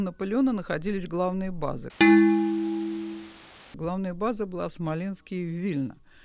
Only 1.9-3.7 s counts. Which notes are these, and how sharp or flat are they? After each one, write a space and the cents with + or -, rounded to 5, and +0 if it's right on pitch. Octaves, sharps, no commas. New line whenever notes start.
G#3 +0 E4 +0 G#5 -20